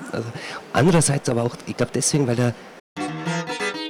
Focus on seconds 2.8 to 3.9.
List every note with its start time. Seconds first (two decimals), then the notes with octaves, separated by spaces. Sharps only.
2.97 G2 F#4
3.08 D#2
3.26 E3 F3 A#4
3.47 B3 E4 A#4
3.60 G3 B3 G#4
3.74 D#4